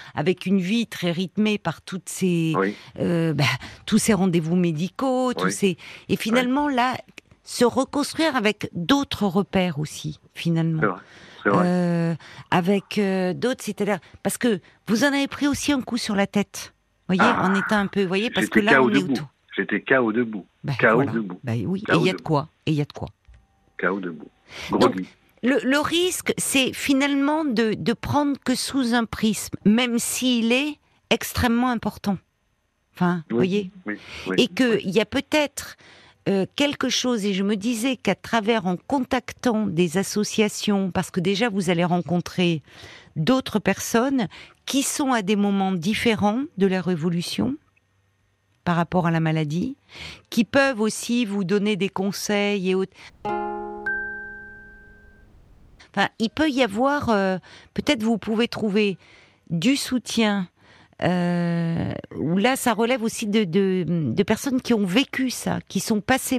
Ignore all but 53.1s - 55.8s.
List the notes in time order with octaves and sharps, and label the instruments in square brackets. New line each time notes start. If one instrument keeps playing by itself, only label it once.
[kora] G#3 F4
[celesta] G6